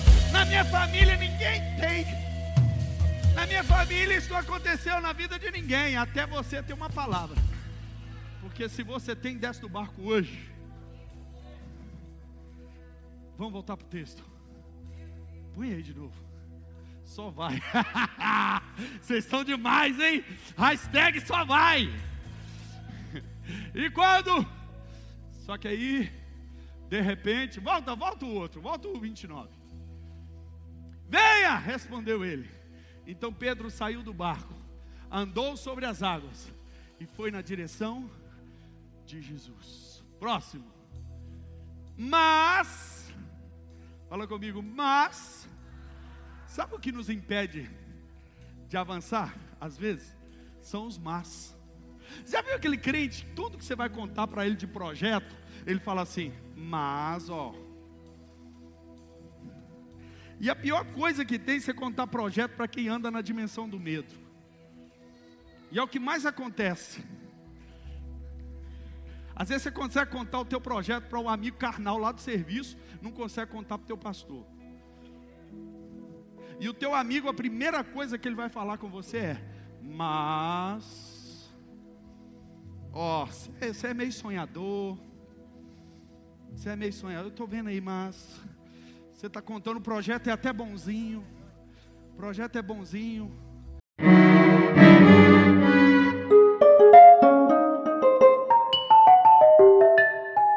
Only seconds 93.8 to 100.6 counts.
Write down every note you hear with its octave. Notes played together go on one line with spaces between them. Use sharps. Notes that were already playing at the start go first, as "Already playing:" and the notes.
D#3 F#3 E4
D3 E3 F#3 G3 D#4 E4
G2 D4 G#4
C#4 B4
G#4
D5
G#4
F5
C#4
D#4
D#4
C5
C5
A#5
F#7
A5
F#5
A5
D#5
G4
E5
A6
G#5